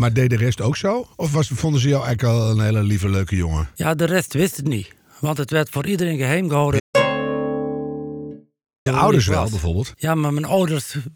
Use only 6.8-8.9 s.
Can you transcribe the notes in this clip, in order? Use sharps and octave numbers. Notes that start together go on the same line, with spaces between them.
D2 C4 C#5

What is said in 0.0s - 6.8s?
Maar deed de rest ook zo? Of was, vonden ze jou eigenlijk al een hele lieve, leuke jongen? Ja, de rest wist het niet. Want het werd voor iedereen geheim gehouden.